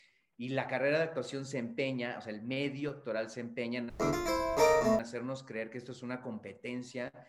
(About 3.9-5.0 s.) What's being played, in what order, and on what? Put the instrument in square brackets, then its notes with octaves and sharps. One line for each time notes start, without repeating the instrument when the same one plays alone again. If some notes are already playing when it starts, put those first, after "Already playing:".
[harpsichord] E2 D3
F4
E4 C5
C#3 D#4 A4 A#4 D#5 D6
B2 A3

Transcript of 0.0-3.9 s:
Y la carrera de actuación se empeña, o sea, el medio actoral se empeña en